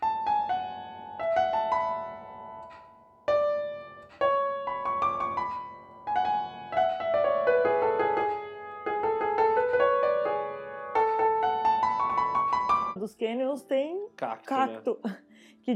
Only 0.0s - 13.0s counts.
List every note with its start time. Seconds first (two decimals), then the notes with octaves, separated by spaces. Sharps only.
0.02 A5
0.27 G#5
0.49 F#5
1.19 E5
1.36 F#5
1.53 A5
1.72 B5
3.28 D5
4.21 C#5
4.67 B5
4.85 C#6
5.02 D6
5.20 C#6
5.37 B5
6.07 G#5
6.16 F#5
6.25 G#5
6.72 E5
6.77 F#5
7.00 E5
7.14 D5
7.24 C#5
7.47 B4
7.65 G#4
7.82 A4
7.99 G#4
8.17 G#4
8.86 G#4
9.03 A4
9.21 G#4
9.38 A4
9.56 B4
9.73 B4
9.80 C#5
10.03 D5
10.25 G#4
10.95 A4
11.19 A4
11.43 F#5
11.65 A5
11.83 B5
12.00 C#6
12.10 C#6
12.18 B5
12.35 C#6
12.53 B5
12.69 D6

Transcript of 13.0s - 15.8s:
dos canyons, tem Cacto, né? cacto, que